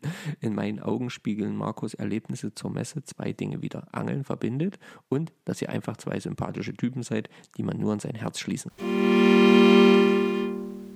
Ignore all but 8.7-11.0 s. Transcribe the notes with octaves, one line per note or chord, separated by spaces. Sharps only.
G3 A#3 F4